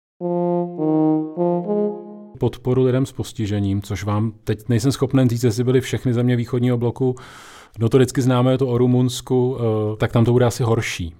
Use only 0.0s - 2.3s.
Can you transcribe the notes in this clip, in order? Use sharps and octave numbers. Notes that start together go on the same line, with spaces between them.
F3
D#3
F3
G#3